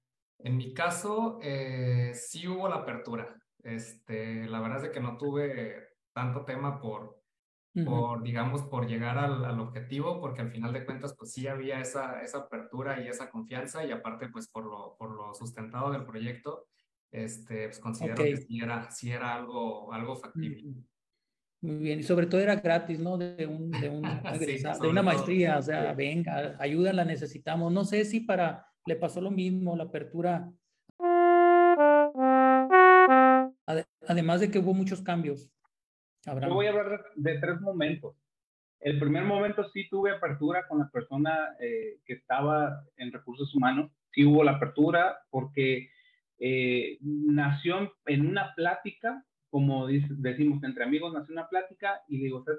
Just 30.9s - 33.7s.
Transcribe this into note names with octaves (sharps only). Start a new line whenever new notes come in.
F4
D4
C4
F#4
C4